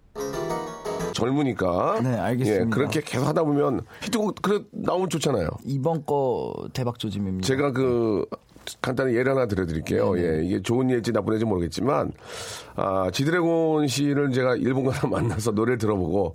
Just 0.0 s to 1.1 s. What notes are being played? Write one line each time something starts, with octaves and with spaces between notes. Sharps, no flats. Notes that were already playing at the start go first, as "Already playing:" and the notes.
C#2 C#3 C5
D#3 E3 G3 F4 B4
A#3 D#4 B4 F#5
C#4
F#2 B2 E3 F#3 G#3 F#5
F2 B2 D3 G5 G#5 B5